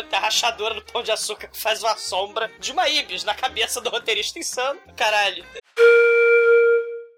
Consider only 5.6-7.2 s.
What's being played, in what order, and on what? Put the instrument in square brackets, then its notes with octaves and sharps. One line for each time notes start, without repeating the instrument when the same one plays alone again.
[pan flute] A#4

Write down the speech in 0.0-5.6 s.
Tem a rachadura no pão de açúcar que faz uma sombra de uma Ibis na cabeça do roteirista insano. Caralho.